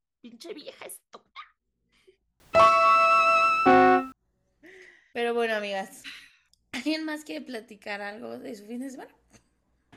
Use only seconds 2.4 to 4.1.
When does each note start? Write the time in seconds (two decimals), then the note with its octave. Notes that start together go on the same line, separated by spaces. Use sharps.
2.55 E5 C#6 E6
3.66 C4 F#4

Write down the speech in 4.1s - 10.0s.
Pero bueno, amigas, ¿alguien más quiere platicar algo de su fin de semana?